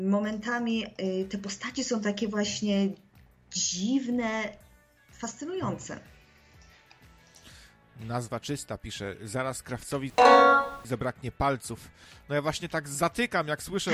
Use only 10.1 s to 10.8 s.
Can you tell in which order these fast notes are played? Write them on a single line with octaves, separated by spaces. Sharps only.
B3 A#3 C#4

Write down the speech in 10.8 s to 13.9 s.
zabraknie palców. No ja właśnie tak zatykam, jak słyszę